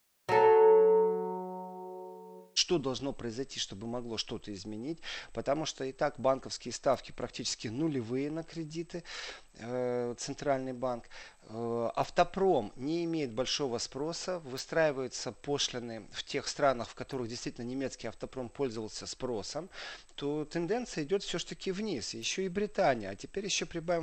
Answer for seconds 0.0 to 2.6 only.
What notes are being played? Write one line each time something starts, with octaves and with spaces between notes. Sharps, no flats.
F#3 A4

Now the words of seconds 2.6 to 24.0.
что должно произойти, чтобы могло что-то изменить. Потому что и так банковские ставки практически нулевые на кредиты, центральный банк. Э, автопром не имеет большого спроса, выстраиваются пошлины в тех странах, в которых действительно немецкий автопром пользовался спросом, то тенденция идет все-таки вниз. Еще и Британия. А теперь еще прибавим